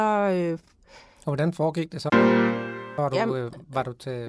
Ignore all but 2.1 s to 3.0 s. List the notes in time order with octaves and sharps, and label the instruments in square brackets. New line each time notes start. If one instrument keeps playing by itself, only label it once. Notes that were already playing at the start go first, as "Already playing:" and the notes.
[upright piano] A#2 G3 A#3 C5